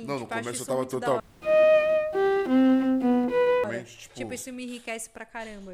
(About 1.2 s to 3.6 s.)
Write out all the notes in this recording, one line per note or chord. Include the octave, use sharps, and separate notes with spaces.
D#5
G4
C4
B3
B4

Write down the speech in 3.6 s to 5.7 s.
totalmente, tipo- Tipo, isso me enriquece pra caramba.